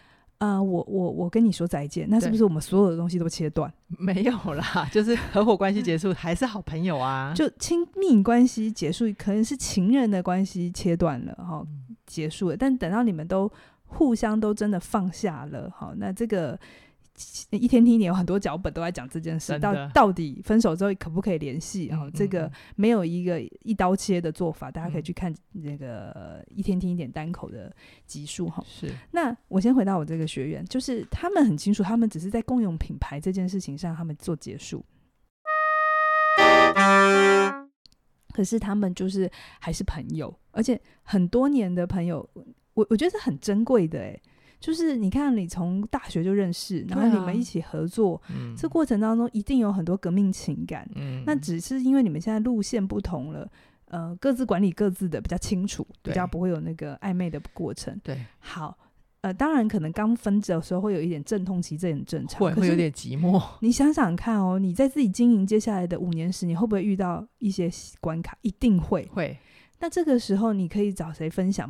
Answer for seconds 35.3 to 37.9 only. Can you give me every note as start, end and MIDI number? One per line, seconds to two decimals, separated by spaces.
35.48 36.34 75
36.38 36.67 40
36.38 36.67 67
36.38 36.68 74
36.38 36.67 75
36.76 37.45 55
36.76 37.06 74
37.13 37.62 61